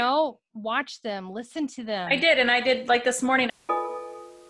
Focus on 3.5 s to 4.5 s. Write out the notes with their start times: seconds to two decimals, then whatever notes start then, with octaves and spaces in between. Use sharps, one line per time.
3.69 F4 A4 B4 D#5 G#5 D#6